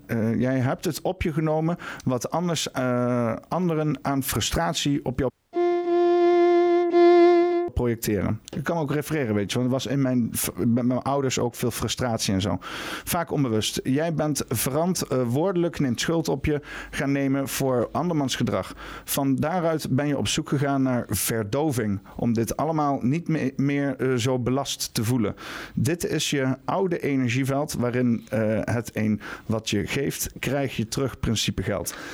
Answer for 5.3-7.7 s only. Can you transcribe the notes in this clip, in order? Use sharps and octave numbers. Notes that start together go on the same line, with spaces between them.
F4
F4
F4